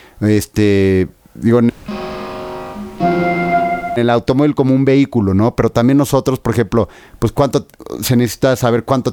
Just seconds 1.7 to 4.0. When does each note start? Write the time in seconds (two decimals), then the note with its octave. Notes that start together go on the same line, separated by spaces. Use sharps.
1.88 G#3 F#4
3.00 F3 F#3 C4 E4 F5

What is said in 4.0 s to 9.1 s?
el automóvil como un vehículo, ¿no? Pero también nosotros, por ejemplo, pues cuánto se necesita saber cuánto